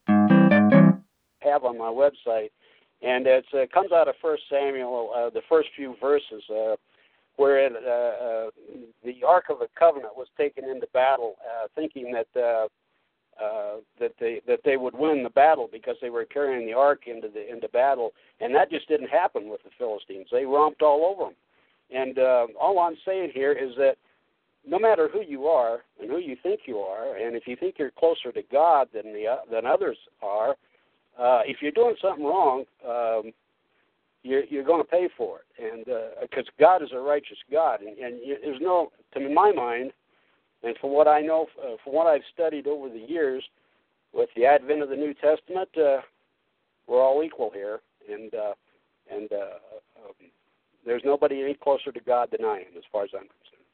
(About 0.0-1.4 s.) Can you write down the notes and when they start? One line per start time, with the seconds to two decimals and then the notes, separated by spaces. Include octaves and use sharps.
0.09 G#2
0.30 E3 G3 C4
0.51 G#2 D5
0.72 E3 G3 C4 C#5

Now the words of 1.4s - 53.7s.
have on my website, and it comes out of First Samuel, uh, the first few verses, uh, where it, uh, uh, the Ark of the Covenant was taken into battle, uh, thinking that uh, uh, that they that they would win the battle because they were carrying the Ark into the into battle, and that just didn't happen with the Philistines. They romped all over them, and uh, all I'm saying here is that no matter who you are and who you think you are, and if you think you're closer to God than the than others are, uh, if you're doing something wrong, um, you're, you're going to pay for it, and because God is a righteous God, and, and you, there's no, to my mind, and from what I know, uh, from what I've studied over the years, with the advent of the New Testament, uh, we're all equal here, and uh, and uh, um, there's nobody any closer to God than I am, as far as I'm concerned.